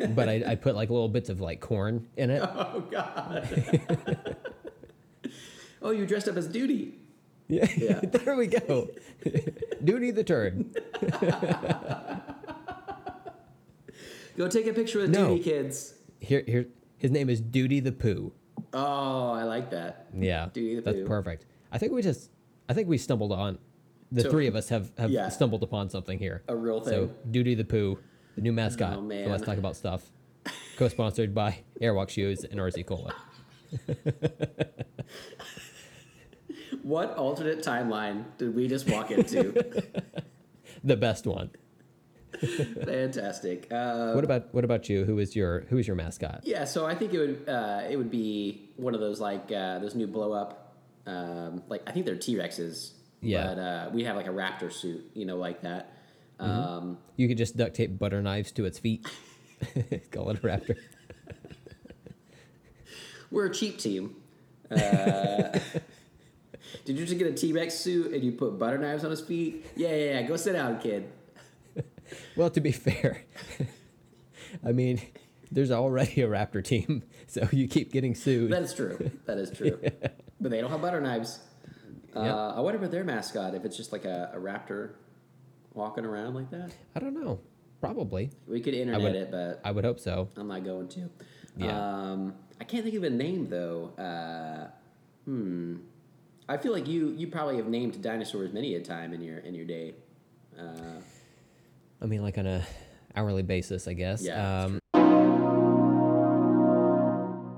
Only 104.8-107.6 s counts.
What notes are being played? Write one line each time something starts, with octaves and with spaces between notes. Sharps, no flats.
B2 F#3 B3 C#4 D#4 F4